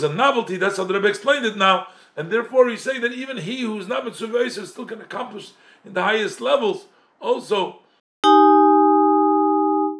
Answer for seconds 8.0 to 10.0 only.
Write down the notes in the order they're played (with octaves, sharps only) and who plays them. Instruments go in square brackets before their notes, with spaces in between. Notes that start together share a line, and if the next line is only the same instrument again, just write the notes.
[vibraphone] D#4 G4 G#5 D#6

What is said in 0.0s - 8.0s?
a novelty. That's how the Rebbe explained it now, and therefore he's saying that even he who's not mitzvah still can accomplish in the highest levels. Also,